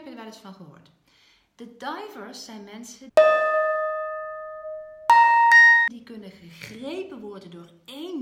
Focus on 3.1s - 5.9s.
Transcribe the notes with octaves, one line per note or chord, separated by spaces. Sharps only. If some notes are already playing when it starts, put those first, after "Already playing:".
D#5
A#5
A#6